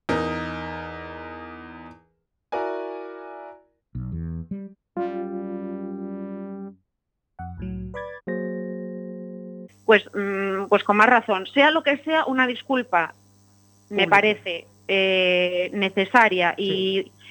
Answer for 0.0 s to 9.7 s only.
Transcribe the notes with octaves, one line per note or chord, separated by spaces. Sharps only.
E2 D#4 A#4
E4 F#4 A#4 D5 G#5
B1
E2
G3
F#2 G3 F4
F2 F#5
C2 A2 F#3
B4 D5 B5 D6 G#6 A6
F#3 A#3 F#4 G#4 C5 A#6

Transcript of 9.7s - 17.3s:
pues, mm, pues con más razón. Sea lo que sea, una disculpa me parece eh, necesaria y,